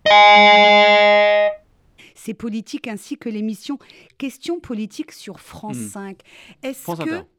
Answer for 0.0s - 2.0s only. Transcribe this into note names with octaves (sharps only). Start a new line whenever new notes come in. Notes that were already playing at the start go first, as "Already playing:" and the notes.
D#5 G#5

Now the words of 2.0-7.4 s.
C'est politique ainsi que l'émission Questions politiques sur France Mm. 5. Est-ce France que Inter.